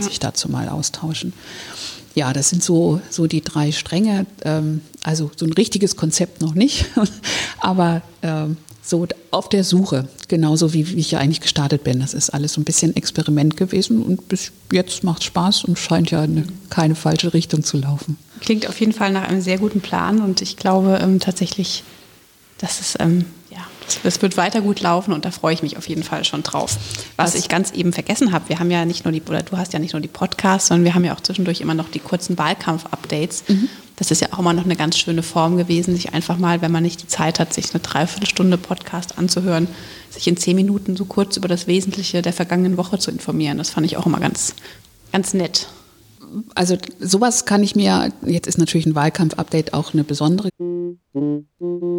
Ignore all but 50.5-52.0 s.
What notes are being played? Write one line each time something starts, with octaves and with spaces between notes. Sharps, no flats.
F3
C#3
D3
F3
F3